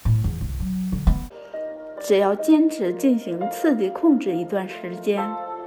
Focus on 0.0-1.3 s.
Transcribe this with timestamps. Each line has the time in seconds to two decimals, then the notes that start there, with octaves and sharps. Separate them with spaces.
0.05 A2
0.24 E2
0.41 C2
0.60 F#3
0.92 D3
1.07 B3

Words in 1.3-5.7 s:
只要坚持进行刺激控制一段时间，